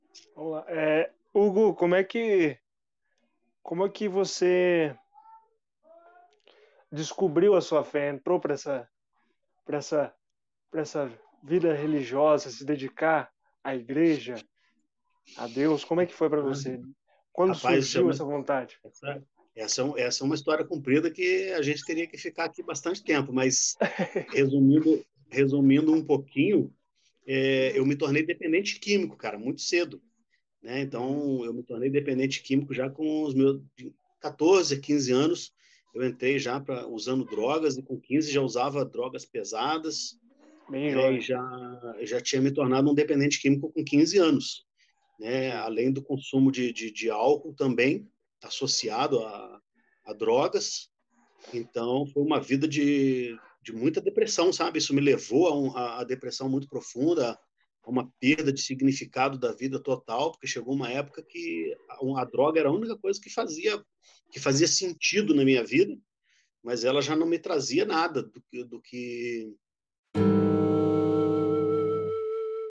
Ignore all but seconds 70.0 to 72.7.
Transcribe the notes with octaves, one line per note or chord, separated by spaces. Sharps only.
G#2 D#3 E3 G3 A4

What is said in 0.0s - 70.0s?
Vamos lá. É, Hugo, como é que como é que você descobriu a sua fé, entrou para essa para essa para essa vida religiosa, se dedicar à igreja, a Deus? Como é que foi para você? Quando Rapaz, surgiu essa vontade? Essa, essa, essa é uma história comprida que a gente teria que ficar aqui bastante tempo, mas resumindo, resumindo um pouquinho, é, eu me tornei dependente químico, cara, muito cedo. Né? Então, eu me tornei dependente químico já com os meus 14, 15 anos. Eu entrei já para usando drogas e com 15 já usava drogas pesadas. Bem é, já, já tinha me tornado um dependente químico com 15 anos. Né? Além do consumo de, de, de álcool também, associado a, a drogas. Então, foi uma vida de, de muita depressão, sabe? Isso me levou a, um, a, a depressão muito profunda, a uma perda de significado da vida total, porque chegou uma época que a, a droga era a única coisa que fazia que fazia sentido na minha vida, mas ela já não me trazia nada do, do que